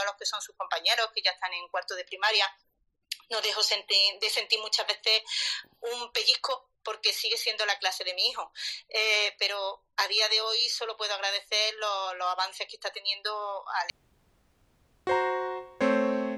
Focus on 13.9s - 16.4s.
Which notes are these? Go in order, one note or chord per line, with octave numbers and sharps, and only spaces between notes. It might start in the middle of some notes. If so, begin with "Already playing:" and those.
F#4 C5 A#5
A3 C4 C5 C#5